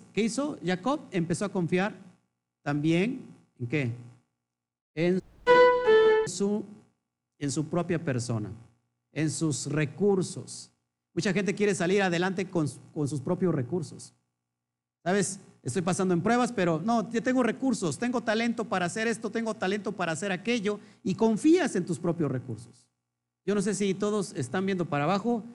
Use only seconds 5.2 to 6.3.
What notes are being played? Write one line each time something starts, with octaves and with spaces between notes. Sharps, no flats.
B4
A4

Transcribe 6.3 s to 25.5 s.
su, en su propia persona en sus recursos. Mucha gente quiere salir adelante con, sus propios recursos. ¿Sabes? Estoy pasando en pruebas, pero no, yo tengo recursos, tengo talento para hacer esto, tengo talento para hacer aquello y confías en tus propios recursos. Yo no sé si todos están viendo para abajo,